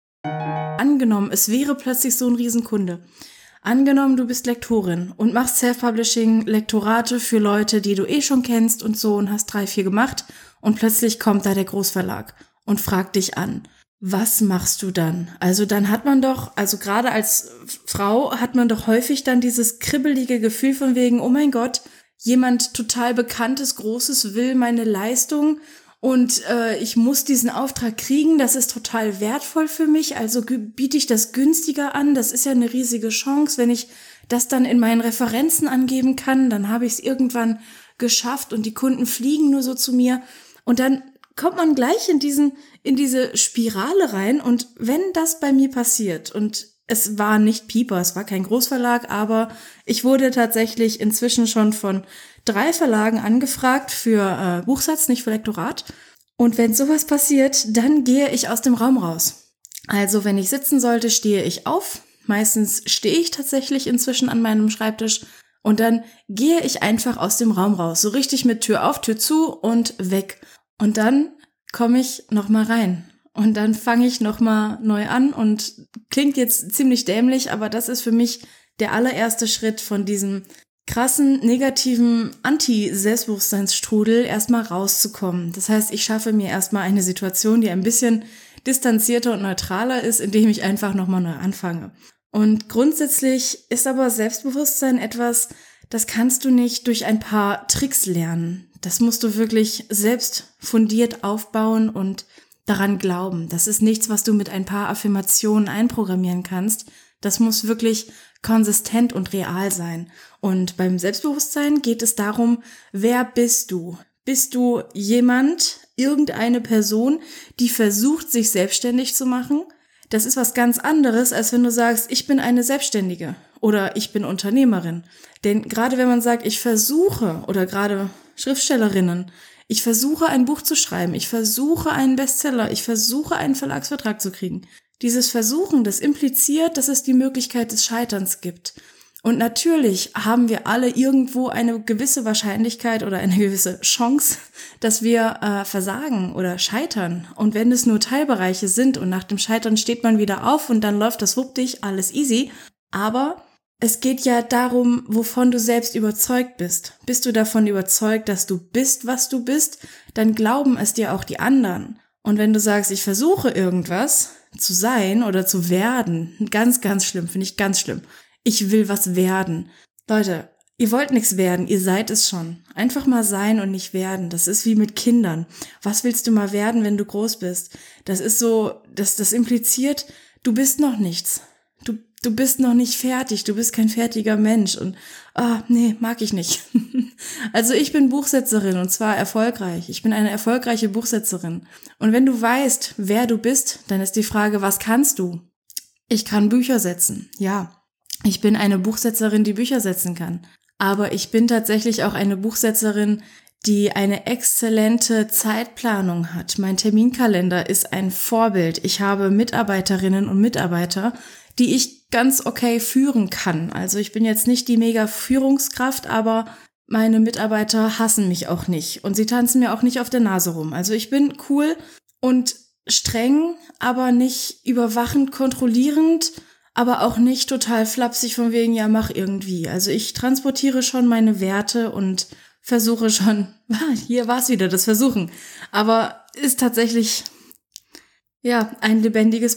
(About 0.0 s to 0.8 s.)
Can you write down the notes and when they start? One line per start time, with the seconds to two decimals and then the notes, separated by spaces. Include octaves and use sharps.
0.24 D#3 F#5
0.40 G#5
0.45 D#3
0.56 F#5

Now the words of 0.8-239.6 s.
angenommen, es wäre plötzlich so ein Riesenkunde. Angenommen, du bist Lektorin und machst Self-Publishing, Lektorate für Leute, die du eh schon kennst und so und hast drei, vier gemacht und plötzlich kommt da der Großverlag und fragt dich an. Was machst du dann? Also dann hat man doch, also gerade als Frau hat man doch häufig dann dieses kribbelige Gefühl von wegen, oh mein Gott, jemand total bekanntes, großes will meine Leistung und äh, ich muss diesen Auftrag kriegen, das ist total wertvoll für mich, also biete ich das günstiger an, das ist ja eine riesige Chance, wenn ich das dann in meinen Referenzen angeben kann, dann habe ich es irgendwann geschafft und die Kunden fliegen nur so zu mir. Und dann kommt man gleich in diesen in diese Spirale rein. Und wenn das bei mir passiert und es war nicht Pieper, es war kein Großverlag, aber ich wurde tatsächlich inzwischen schon von drei Verlagen angefragt für äh, Buchsatz, nicht für Lektorat. Und wenn sowas passiert, dann gehe ich aus dem Raum raus. Also wenn ich sitzen sollte, stehe ich auf. Meistens stehe ich tatsächlich inzwischen an meinem Schreibtisch und dann gehe ich einfach aus dem Raum raus, so richtig mit Tür auf, Tür zu und weg. Und dann komme ich noch mal rein und dann fange ich noch mal neu an und klingt jetzt ziemlich dämlich, aber das ist für mich der allererste Schritt von diesem krassen negativen Anti-Selbstbewusstseinsstrudel erstmal rauszukommen. Das heißt, ich schaffe mir erstmal eine Situation, die ein bisschen distanzierter und neutraler ist, indem ich einfach nochmal neu anfange. Und grundsätzlich ist aber Selbstbewusstsein etwas, das kannst du nicht durch ein paar Tricks lernen. Das musst du wirklich selbst fundiert aufbauen und daran glauben. Das ist nichts, was du mit ein paar Affirmationen einprogrammieren kannst. Das muss wirklich konsistent und real sein. Und beim Selbstbewusstsein geht es darum, wer bist du? Bist du jemand, irgendeine Person, die versucht, sich selbstständig zu machen? Das ist was ganz anderes, als wenn du sagst, ich bin eine Selbstständige oder ich bin Unternehmerin. Denn gerade wenn man sagt, ich versuche oder gerade Schriftstellerinnen, ich versuche ein Buch zu schreiben, ich versuche einen Bestseller, ich versuche einen Verlagsvertrag zu kriegen, dieses Versuchen, das impliziert, dass es die Möglichkeit des Scheiterns gibt. Und natürlich haben wir alle irgendwo eine gewisse Wahrscheinlichkeit oder eine gewisse Chance, dass wir äh, versagen oder scheitern. Und wenn es nur Teilbereiche sind und nach dem Scheitern steht man wieder auf und dann läuft das wuppdig, alles easy. Aber es geht ja darum, wovon du selbst überzeugt bist. Bist du davon überzeugt, dass du bist, was du bist, dann glauben es dir auch die anderen. Und wenn du sagst, ich versuche irgendwas zu sein oder zu werden, ganz, ganz schlimm, finde ich ganz schlimm. Ich will was werden. Leute, ihr wollt nichts werden, ihr seid es schon. Einfach mal sein und nicht werden. Das ist wie mit Kindern. Was willst du mal werden, wenn du groß bist? Das ist so, das, das impliziert, du bist noch nichts du bist noch nicht fertig, du bist kein fertiger Mensch und ah, nee, mag ich nicht. also ich bin Buchsetzerin und zwar erfolgreich. Ich bin eine erfolgreiche Buchsetzerin. Und wenn du weißt, wer du bist, dann ist die Frage, was kannst du? Ich kann Bücher setzen. Ja. Ich bin eine Buchsetzerin, die Bücher setzen kann. Aber ich bin tatsächlich auch eine Buchsetzerin, die eine exzellente Zeitplanung hat. Mein Terminkalender ist ein Vorbild. Ich habe Mitarbeiterinnen und Mitarbeiter, die ich ganz okay führen kann. Also ich bin jetzt nicht die mega Führungskraft, aber meine Mitarbeiter hassen mich auch nicht und sie tanzen mir auch nicht auf der Nase rum. Also ich bin cool und streng, aber nicht überwachend, kontrollierend, aber auch nicht total flapsig von wegen, ja, mach irgendwie. Also ich transportiere schon meine Werte und versuche schon, hier war es wieder, das Versuchen. Aber ist tatsächlich ja, ein lebendiges